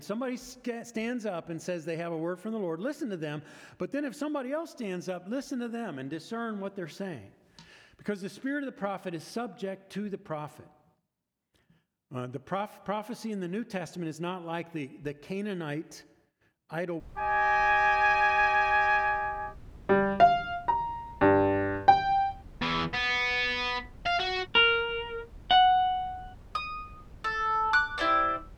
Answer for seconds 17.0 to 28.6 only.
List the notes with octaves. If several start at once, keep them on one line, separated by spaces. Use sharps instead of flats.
G4 D#5 G#5
G3
F5
A#5
G2
G5
E2 E3
B3
F5
F#4
A#4
F#5
D#6
A4
D6 F#6
E4 G4 C5 D5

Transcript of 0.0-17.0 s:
somebody stands up and says they have a word from the Lord, listen to them. But then if somebody else stands up, listen to them and discern what they're saying. Because the spirit of the prophet is subject to the prophet. Uh, the prof- prophecy in the New Testament is not like the, the Canaanite idol